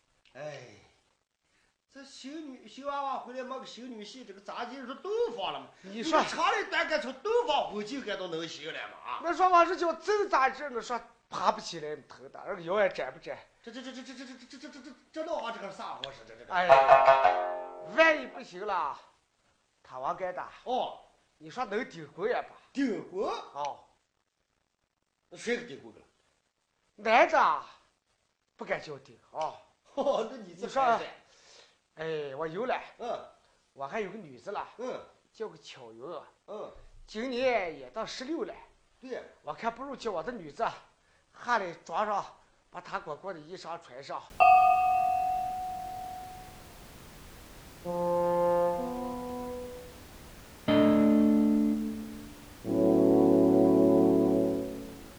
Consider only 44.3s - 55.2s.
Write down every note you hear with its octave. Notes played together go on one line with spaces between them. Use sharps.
F5 F#5
F3
B3
A3 D4 D#5
A2 F#3 B3 C#4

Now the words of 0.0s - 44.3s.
哎，这新女新娃娃回来没个新女婿，这个咋地说洞房了嘛？你说长的短干从洞房婚酒干都能行了嘛？啊，那说往是叫走咋劲？那说爬不起来头大，那个腰也站不站？这这这这这这这这这这这这闹啊！这个啥回事？这这个。哎，万一不行了，他往干的哦，你说能顶婚也罢？顶婚？哦，那谁给顶婚了？男的不敢叫顶啊。哦，那你这说，哎，我有了。嗯，我还有个女子了。嗯，叫个巧云。嗯，今年也到十六了。对，我看不如叫我的女子下来装上，把她裹裹的衣裳穿上。